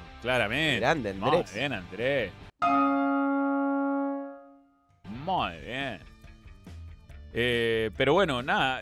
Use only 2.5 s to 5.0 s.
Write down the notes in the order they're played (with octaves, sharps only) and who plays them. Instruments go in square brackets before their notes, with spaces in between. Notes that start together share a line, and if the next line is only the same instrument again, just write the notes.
[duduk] C#4 [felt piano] F5 D#6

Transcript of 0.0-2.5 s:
claramente. Grande, Muy Andrés. bien, Andrés.